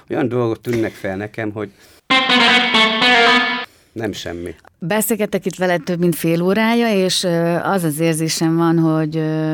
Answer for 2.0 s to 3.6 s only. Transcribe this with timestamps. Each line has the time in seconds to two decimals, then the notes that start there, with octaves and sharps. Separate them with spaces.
2.11 C4
2.30 B3
2.40 A#3
2.47 B3
2.75 A3
3.02 B3
3.14 A#3
3.26 B3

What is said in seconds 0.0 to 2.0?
Olyan dolgok tűnnek fel nekem, hogy